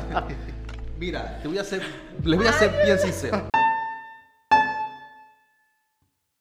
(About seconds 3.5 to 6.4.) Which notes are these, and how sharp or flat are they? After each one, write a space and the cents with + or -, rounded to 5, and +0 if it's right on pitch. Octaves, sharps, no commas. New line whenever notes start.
A5 +30
A5 -20